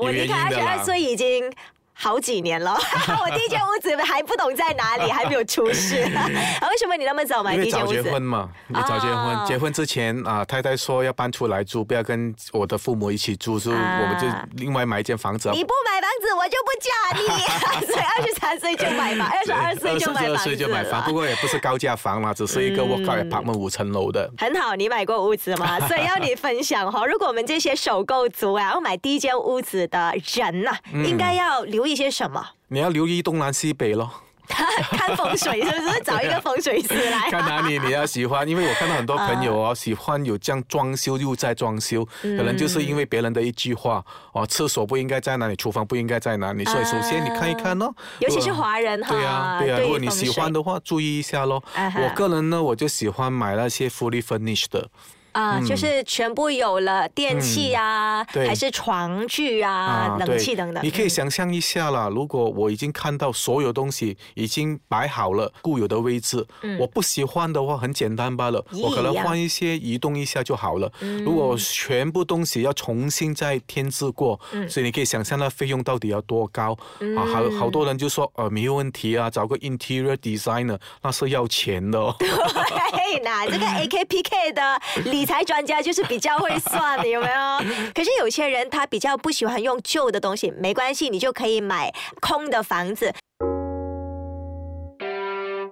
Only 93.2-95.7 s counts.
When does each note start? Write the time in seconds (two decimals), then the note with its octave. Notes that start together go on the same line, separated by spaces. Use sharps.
93.40 E2 C#4 F#4 A#4
95.01 G3 E5 F#5